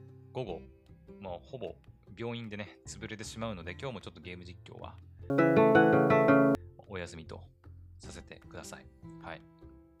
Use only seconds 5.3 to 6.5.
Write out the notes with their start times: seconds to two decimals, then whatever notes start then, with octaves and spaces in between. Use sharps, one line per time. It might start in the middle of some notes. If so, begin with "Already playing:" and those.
Already playing: C#3
5.38 E3 E5
5.56 A3
5.75 E3 F#5
5.93 C#3
6.10 A3 E5
6.28 C#3